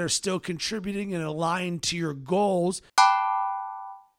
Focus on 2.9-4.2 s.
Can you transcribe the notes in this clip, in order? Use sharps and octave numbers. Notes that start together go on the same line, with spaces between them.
G5 A5 B5 D6 F#6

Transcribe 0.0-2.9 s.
are still contributing and aligned to your goals?